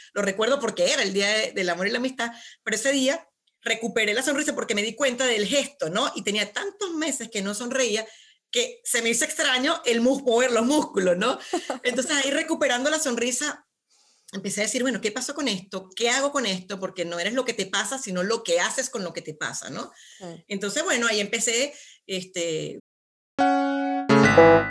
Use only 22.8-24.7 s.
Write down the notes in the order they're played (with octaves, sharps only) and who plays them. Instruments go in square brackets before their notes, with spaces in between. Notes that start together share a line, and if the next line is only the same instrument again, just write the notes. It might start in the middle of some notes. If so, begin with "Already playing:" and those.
[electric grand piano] C#4 F#5
C#3 A3
G#1 F#6 B6
[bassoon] E3